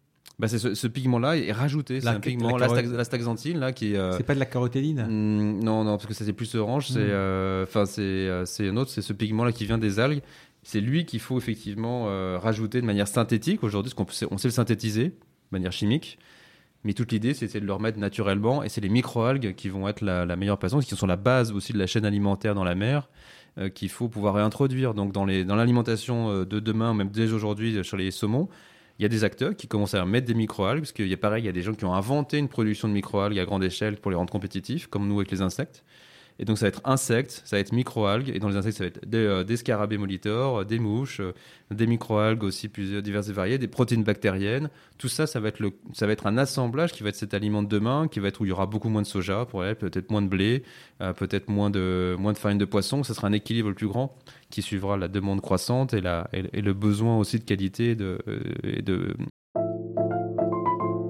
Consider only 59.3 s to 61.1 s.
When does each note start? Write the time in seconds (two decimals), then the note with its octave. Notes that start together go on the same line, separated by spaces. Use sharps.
59.55 A2 F3 E5
59.97 A2 F3 E5
60.11 F5
60.38 A2 F3 E5
60.52 C6
60.66 B5
60.80 A2 F3 C6